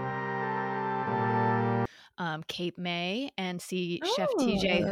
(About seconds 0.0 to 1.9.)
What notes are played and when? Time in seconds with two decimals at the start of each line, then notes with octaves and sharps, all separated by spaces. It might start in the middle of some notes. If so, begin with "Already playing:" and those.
Already playing: C3 G3 A#4
0.42 A4
0.55 A#4
0.69 A4
1.07 A#2 G3 A4
1.28 A4